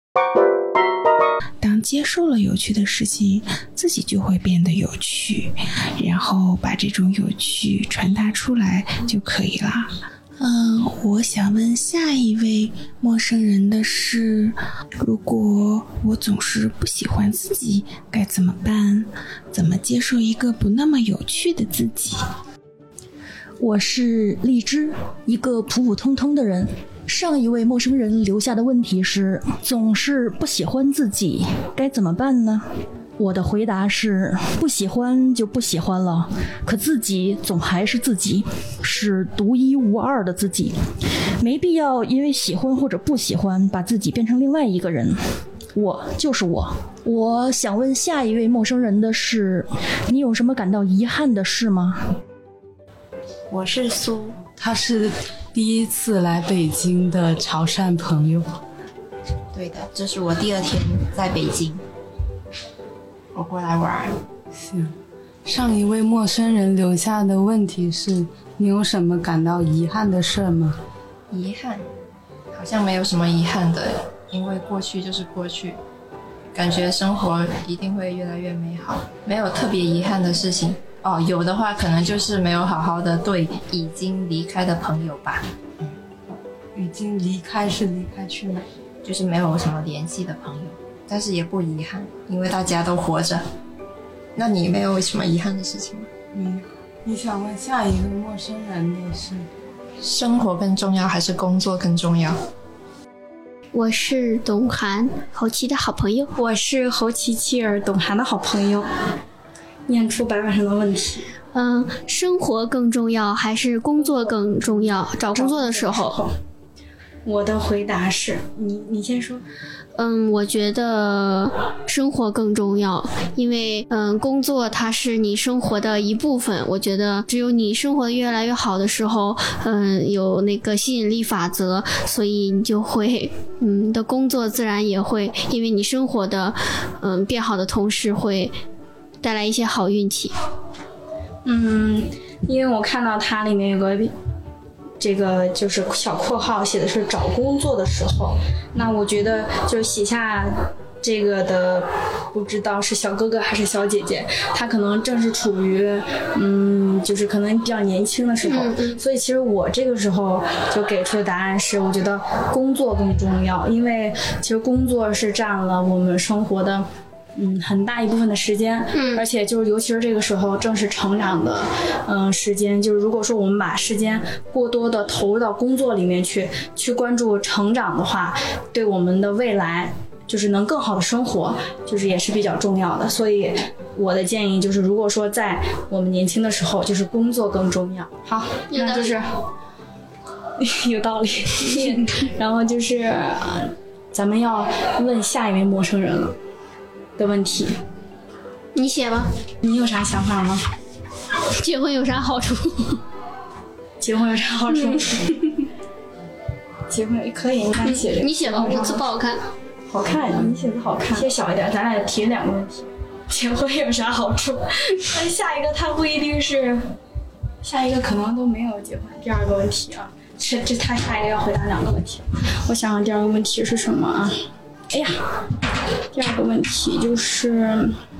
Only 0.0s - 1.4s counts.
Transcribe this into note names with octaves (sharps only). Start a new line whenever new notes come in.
C5 F#5 A#5 C#6 D6
F4 G4 B4 C5 D5 E5
F#4 E5 A#5 C6
A#4 D#5 E5 A#5 B5
A#4 D5 E5 C#6 D#6